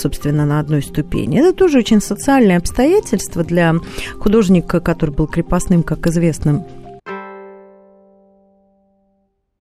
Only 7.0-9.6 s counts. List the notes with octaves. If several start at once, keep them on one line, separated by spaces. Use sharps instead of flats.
G3 A4 C5